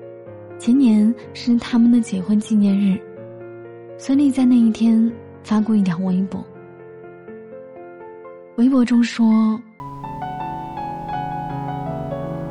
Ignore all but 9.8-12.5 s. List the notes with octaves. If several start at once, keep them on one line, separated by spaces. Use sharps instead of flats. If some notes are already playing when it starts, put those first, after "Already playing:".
Already playing: C#3 B5
E1 A5
F#5
E3 A5
E1 G#5
G#5
C#3 F#5
G#5
C#3 G#5
F#5
D#2 E5
C#5
E3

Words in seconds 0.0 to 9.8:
前年是他们的结婚纪念日，孙俪在那一天发过一条微博。微博中说，